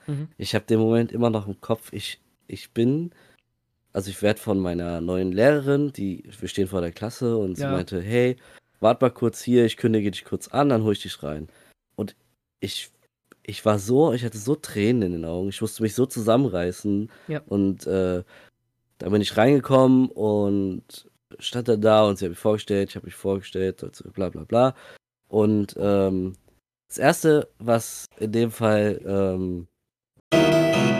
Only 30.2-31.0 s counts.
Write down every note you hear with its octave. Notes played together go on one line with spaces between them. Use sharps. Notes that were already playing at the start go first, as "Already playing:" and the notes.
D#2 D#3 F#3 B3 E4
E4
C#2 B2 F#3 B3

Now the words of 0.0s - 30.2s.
Mhm. Ich habe den Moment immer noch im Kopf. Ich, ich bin, also ich werde von meiner neuen Lehrerin, die, wir stehen vor der Klasse und ja. sie meinte, hey, wart mal kurz hier, ich kündige dich kurz an, dann hole ich dich rein. Und ich, ich war so, ich hatte so Tränen in den Augen, ich musste mich so zusammenreißen. Ja. Und äh, da bin ich reingekommen und stand dann da und sie hat mich vorgestellt, ich habe mich vorgestellt, bla bla bla. Und ähm, das Erste, was in dem Fall ähm,